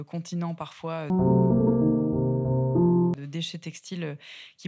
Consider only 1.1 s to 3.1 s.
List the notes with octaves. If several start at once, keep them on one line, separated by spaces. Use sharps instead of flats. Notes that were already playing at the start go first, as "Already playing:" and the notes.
Already playing: F#3
C3
A3
C3 A#3
A3
A#3
D#3
C3
C3
F3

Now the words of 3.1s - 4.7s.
de déchets textiles qui